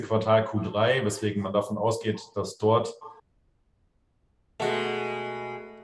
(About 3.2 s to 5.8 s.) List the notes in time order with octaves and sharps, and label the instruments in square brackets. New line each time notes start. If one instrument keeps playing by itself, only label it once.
[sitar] B2 G#3 [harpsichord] A3 F#4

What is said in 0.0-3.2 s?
Quartal Q3, weswegen man davon ausgeht, dass dort